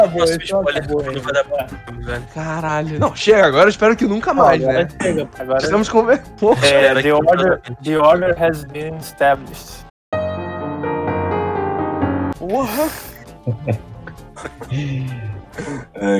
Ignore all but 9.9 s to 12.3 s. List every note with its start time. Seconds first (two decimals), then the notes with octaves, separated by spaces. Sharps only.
10.13 F#1 D#5
10.37 F3
10.61 D3
10.83 F2 A#4
11.07 F#1 A#4
11.31 F3 G#4
11.54 D3 G4
11.79 F2 D#4
12.02 F#1 C#4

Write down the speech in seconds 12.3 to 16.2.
Porra. Ah, É